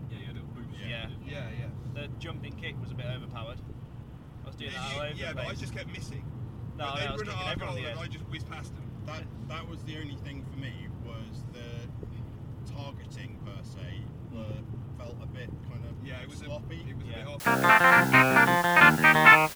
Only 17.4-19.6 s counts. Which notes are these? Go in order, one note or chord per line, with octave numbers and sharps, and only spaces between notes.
C2 A#3
F3
A3 C4
F3 C4
A#3 D4
C2
C3 C4 D#4
C2
A#3 D4
F3
F3
D#4
D#2 D4 F4
D#2
D#4 G4
D#3
F4 A4
D#3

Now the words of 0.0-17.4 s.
Yeah, yeah, little boost. Yeah. Yeah, yeah. The jumping kick was a bit overpowered. I was doing that all over yeah, the but I just kept missing. No, but yeah, they I was run kicking at our goal the and I just whiz past them. That that was the only thing for me was the targeting per se were, felt a bit kind of Yeah, it was sloppy. A, it was a bit off.